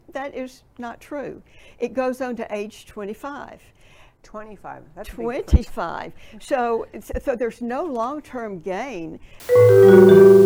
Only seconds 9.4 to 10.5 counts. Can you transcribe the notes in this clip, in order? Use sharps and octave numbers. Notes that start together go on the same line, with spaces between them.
B4
A2
G4
G3
F#4
E3 G4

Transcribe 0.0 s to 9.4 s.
That is not true. It goes on to age 25. 25. That's 25. So, so there's no long-term gain